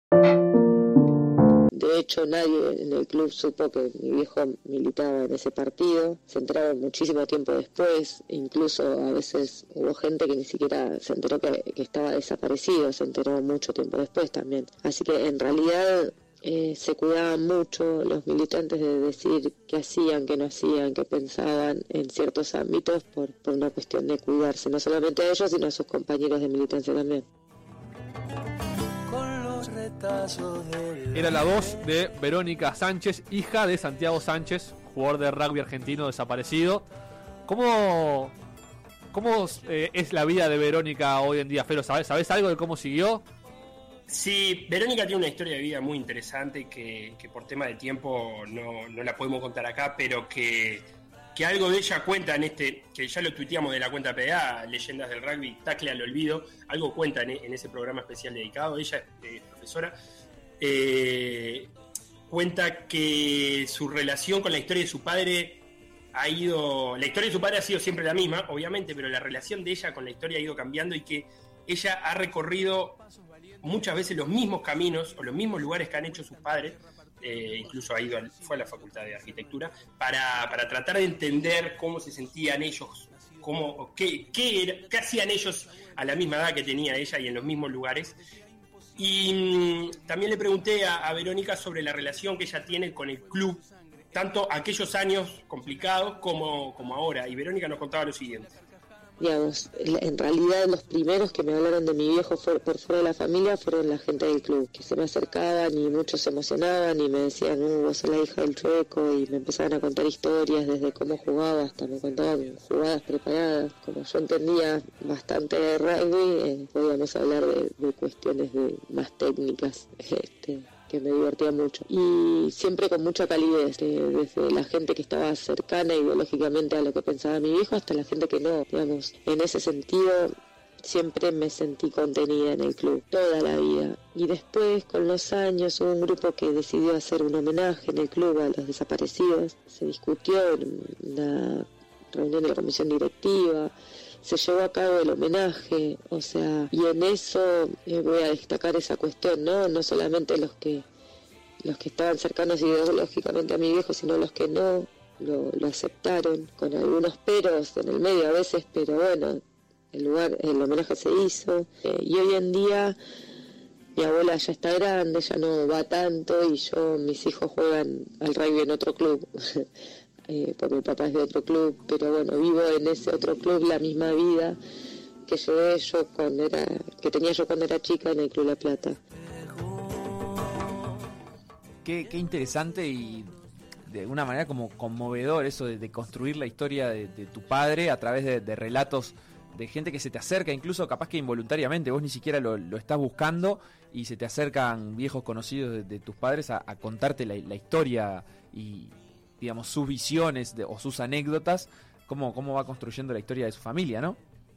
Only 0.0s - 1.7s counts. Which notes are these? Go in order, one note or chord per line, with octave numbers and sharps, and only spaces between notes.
F3 D5
A#3
D3
D2